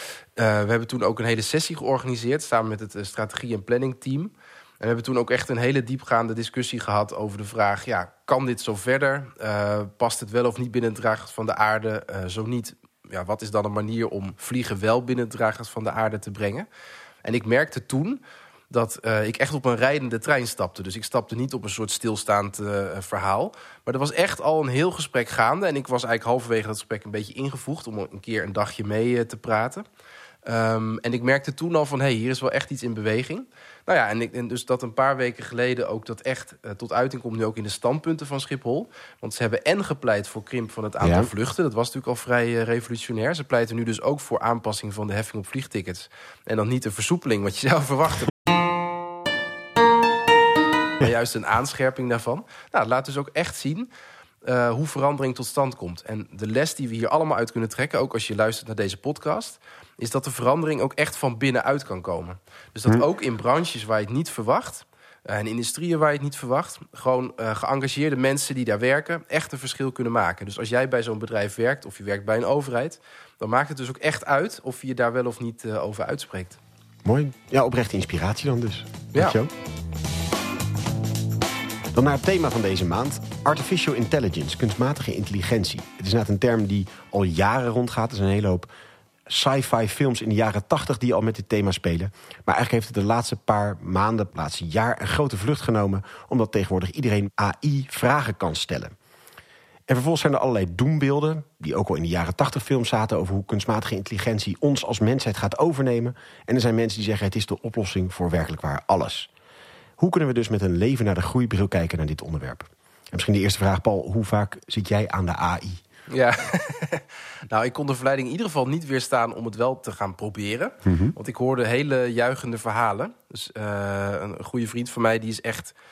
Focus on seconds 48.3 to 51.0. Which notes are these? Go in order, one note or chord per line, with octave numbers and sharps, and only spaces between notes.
F3
D5
A#3
A5
A#4
D#4
B4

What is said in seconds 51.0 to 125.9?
maar juist een aanscherping daarvan. Nou, laat dus ook echt zien... Uh, hoe verandering tot stand komt. En de les die we hier allemaal uit kunnen trekken, ook als je luistert naar deze podcast, is dat de verandering ook echt van binnenuit kan komen. Dus dat hm. ook in branches waar je het niet verwacht, en industrieën waar je het niet verwacht, gewoon uh, geëngageerde mensen die daar werken, echt een verschil kunnen maken. Dus als jij bij zo'n bedrijf werkt of je werkt bij een overheid, dan maakt het dus ook echt uit of je je daar wel of niet over uitspreekt. Mooi. Ja, oprechte inspiratie dan dus. Ja. Dan naar het thema van deze maand. Artificial intelligence, kunstmatige intelligentie. Het is net een term die al jaren rondgaat. Er zijn een hele hoop sci-fi films in de jaren 80 die al met dit thema spelen. Maar eigenlijk heeft het de laatste paar maanden, laatste jaar... een grote vlucht genomen... omdat tegenwoordig iedereen AI vragen kan stellen. En vervolgens zijn er allerlei doembeelden... die ook al in de jaren 80 films zaten... over hoe kunstmatige intelligentie ons als mensheid gaat overnemen. En er zijn mensen die zeggen... het is de oplossing voor werkelijk waar alles. Hoe kunnen we dus met een leven naar de groeibril kijken naar dit onderwerp? En misschien de eerste vraag, Paul. Hoe vaak zit jij aan de AI? Ja, nou, ik kon de verleiding in ieder geval niet weerstaan om het wel te gaan proberen. Mm -hmm. Want ik hoorde hele juichende verhalen. Dus uh, een goede vriend van mij, die is echt